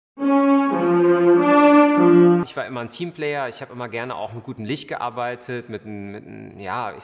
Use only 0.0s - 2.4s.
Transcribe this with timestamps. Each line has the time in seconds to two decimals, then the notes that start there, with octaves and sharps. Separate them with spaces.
0.22 C#4
0.73 F3
1.40 D4
1.96 F3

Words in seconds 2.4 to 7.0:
Ich war immer ein Teamplayer. Ich habe immer gerne auch mit gutem Licht gearbeitet, mit einem, mit einem, ja, ich